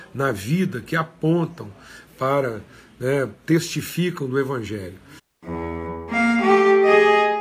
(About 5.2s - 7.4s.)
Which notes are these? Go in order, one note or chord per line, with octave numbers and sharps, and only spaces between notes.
E2
A#3 F5
A3 G4
G#4 D#5